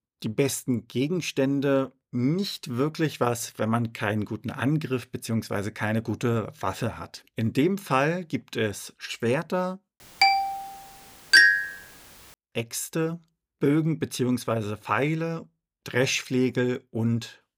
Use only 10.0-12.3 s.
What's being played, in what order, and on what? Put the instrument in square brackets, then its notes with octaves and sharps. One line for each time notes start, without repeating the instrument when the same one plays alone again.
[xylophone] G5
G6 G#6 A#6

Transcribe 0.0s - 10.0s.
die besten Gegenstände nicht wirklich was, wenn man keinen guten Angriff bzw. keine gute Waffe hat. In dem Fall gibt es Schwerter,